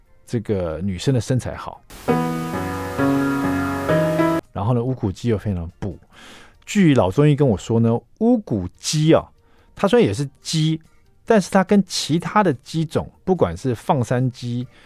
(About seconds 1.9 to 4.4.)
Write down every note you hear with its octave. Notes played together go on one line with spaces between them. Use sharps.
E3 B3
F#2
C#3 C#4
F#2
E3 D#4
E4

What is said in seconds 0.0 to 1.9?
这个女生的身材好。